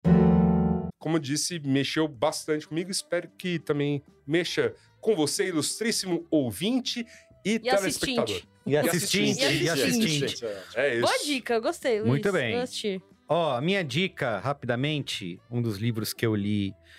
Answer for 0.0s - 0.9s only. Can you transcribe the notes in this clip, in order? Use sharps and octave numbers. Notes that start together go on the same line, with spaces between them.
D#2 F3 G3 A3 F#4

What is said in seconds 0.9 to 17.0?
Como eu disse, mexeu bastante comigo. Espero que também mexa com você, ilustríssimo ouvinte e, E telespectador. assistinte. E assistinte, E e assistinte. assistinte. É isso. Boa dica, eu gostei, Luiz. Muito bem. Ó, a minha dica, rapidamente, um dos livros que eu li